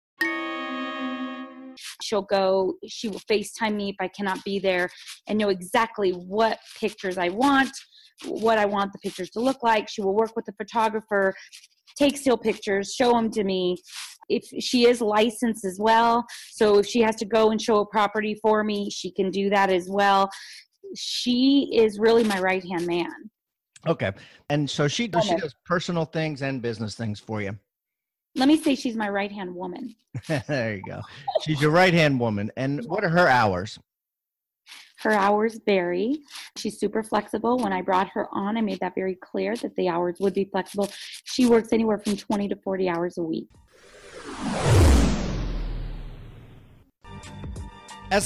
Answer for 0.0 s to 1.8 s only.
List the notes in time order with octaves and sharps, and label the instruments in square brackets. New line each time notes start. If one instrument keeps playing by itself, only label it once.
[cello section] C4 [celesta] E4 C#7 [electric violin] C#5 D#5 [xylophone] A#6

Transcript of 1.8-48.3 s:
She'll go, she will FaceTime me if I cannot be there and know exactly what pictures I want, what I want the pictures to look like. She will work with the photographer, take still pictures, show them to me. If she is licensed as well, so if she has to go and show a property for me, she can do that as well. She is really my right hand man. Okay, and so she does she does personal things and business things for you. let me say she's my right hand woman. there you go. She's your right hand woman. And what are her hours? Her hours vary. She's super flexible. When I brought her on, I made that very clear that the hours would be flexible. She works anywhere from 20 to 40 hours a week. As